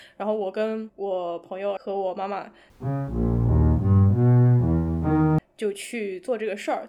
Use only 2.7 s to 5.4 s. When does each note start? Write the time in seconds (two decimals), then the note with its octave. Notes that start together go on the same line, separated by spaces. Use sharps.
2.81 C#3
3.12 A#1
3.49 D#2
3.84 G2
4.16 B2
4.66 E2
5.05 D#3